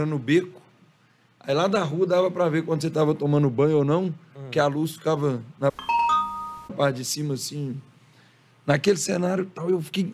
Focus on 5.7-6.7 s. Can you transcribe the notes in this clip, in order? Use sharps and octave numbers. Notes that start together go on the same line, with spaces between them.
C#6
A#5
A#5
D#6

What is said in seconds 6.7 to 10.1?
parte de cima assim. Naquele cenário tal, eu fiquei